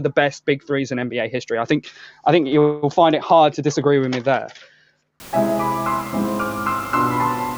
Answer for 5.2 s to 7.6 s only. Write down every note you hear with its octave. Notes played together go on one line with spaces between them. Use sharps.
C3 G#3 C4 E4 E5 G#5
B5 D6
C6 E6
G#2 G#3 C4 E4
D6 F6
C6 E6
B2 B3 D4 F4 C6 E6
B5
A5 C6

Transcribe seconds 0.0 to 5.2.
are the best big threes in NBA history. I think, I think you'll find it hard to disagree with me there.